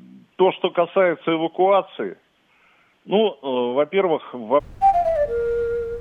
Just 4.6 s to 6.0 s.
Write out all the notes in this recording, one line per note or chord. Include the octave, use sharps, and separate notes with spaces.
G5
F5
E5
D5
A#4